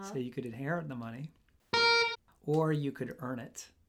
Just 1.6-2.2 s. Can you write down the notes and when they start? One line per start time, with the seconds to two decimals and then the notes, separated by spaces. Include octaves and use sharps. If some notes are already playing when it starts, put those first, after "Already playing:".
1.74 A#4